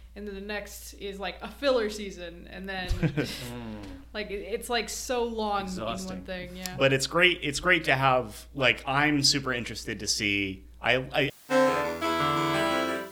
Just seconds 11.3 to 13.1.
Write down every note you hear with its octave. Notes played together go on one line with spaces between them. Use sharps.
D3 C4
E2
D4
E2
E2 E4
D3
E2
G3
F2
G3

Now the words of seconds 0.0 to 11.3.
and then the next is like a filler season, and then mm. like it's like so long in one thing. Yeah. but it's great it's great to have like i'm super interested to see i, I